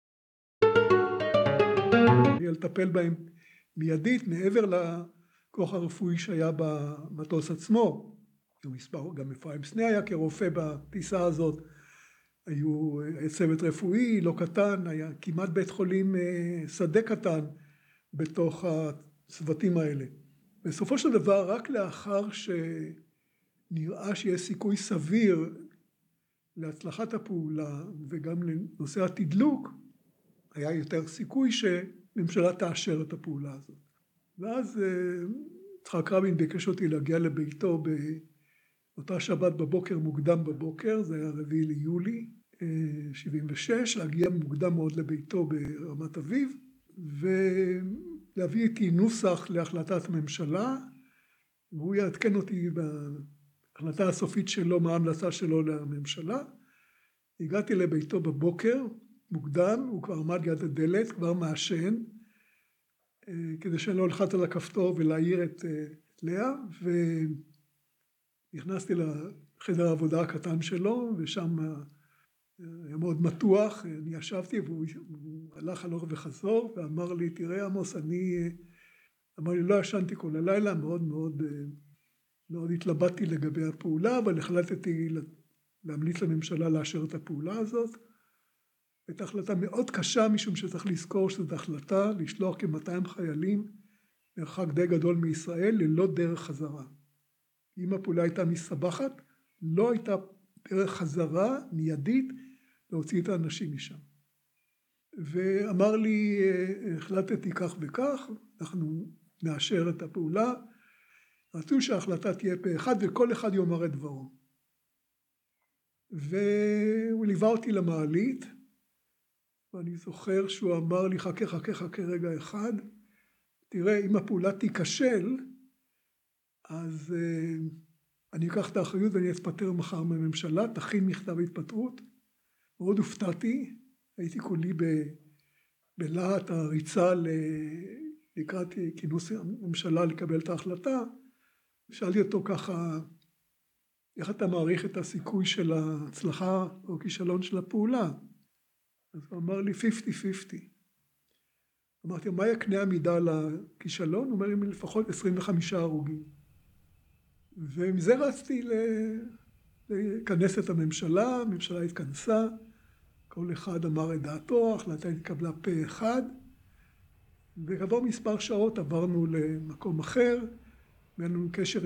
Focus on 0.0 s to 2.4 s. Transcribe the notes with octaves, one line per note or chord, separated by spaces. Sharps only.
A4
A#4
F#4
D#4
D5
C#3
G#4
G4
A#3
B2
C#4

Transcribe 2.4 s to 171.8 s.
יהיה לטפל בהם מיידית מעבר לכוח הרפואי שהיה במטוס עצמו. מספר, גם אפרים סנה היה כרופא בטיסה הזאת, היו צוות רפואי לא קטן, היה כמעט בית חולים אה, שדה קטן בתוך הצוותים האלה. בסופו של דבר, רק לאחר שנראה שיש סיכוי סביר להצלחת הפעולה וגם לנושא התדלוק, היה יותר סיכוי ש... הממשלה תאשר את הפעולה הזאת. ואז אה, יצחק רבין ביקש אותי להגיע לביתו באותה שבת בבוקר, מוקדם בבוקר, זה היה רביעי ליולי 76, אה, להגיע מוקדם מאוד לביתו ברמת אביב, ולהביא איתי נוסח להחלטת ממשלה, והוא יעדכן אותי בהחלטה הסופית שלו, מה ההמלצה שלו לממשלה. הגעתי לביתו בבוקר, מוקדם, הוא כבר עמד ליד הדלת, כבר מעשן, אה, כדי שאני לא אלחץ על הכפתור ולהעיר את אה, לאה, ונכנסתי לחדר העבודה הקטן שלו, ושם היה מאוד מתוח, אני ישבתי והוא הלך הלוך וחזור ואמר לי, תראה עמוס, אני, אמר לי, לא ישנתי כל הלילה, מאוד מאוד, מאוד התלבטתי לגבי הפעולה, אבל החלטתי להמליץ לממשלה לאשר את הפעולה הזאת. הייתה החלטה מאוד קשה, משום שצריך לזכור שזו החלטה לשלוח כ-200 חיילים מרחק די גדול מישראל ללא דרך חזרה. אם הפעולה הייתה מסתבכת, לא הייתה דרך חזרה מיידית להוציא את האנשים משם. ואמר לי, החלטתי כך וכך, אנחנו נאשר את הפעולה. רצו שההחלטה תהיה פה אחד וכל אחד יאמר את דברו. והוא ליווה אותי למעלית, ואני זוכר שהוא אמר לי, חכה, חכה, חכה רגע אחד, תראה, אם הפעולה תיכשל, אז uh, אני אקח את האחריות ואני אתפטר מחר מהממשלה, תכין מכתב התפטרות. מאוד הופתעתי, הייתי כולי ב, בלהט הריצה לקראת כינוס הממשלה לקבל את ההחלטה. שאלתי אותו ככה, איך אתה מעריך את הסיכוי של ההצלחה או כישלון של הפעולה? אז הוא אמר לי 50-50. אמרתי, מה יקנה המידה לכישלון? הוא אומר לי, לפחות 25 הרוגים. ומזה רצתי לכנס את הממשלה, הממשלה התכנסה, כל אחד אמר את דעתו, ההחלטה התקבלה פה אחד, וכעבור מספר שעות עברנו למקום אחר, והיה לנו קשר